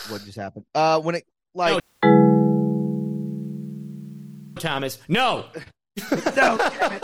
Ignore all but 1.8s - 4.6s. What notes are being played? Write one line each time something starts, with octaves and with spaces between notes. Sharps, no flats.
D3 F#3 G#3 E4 G#4 B4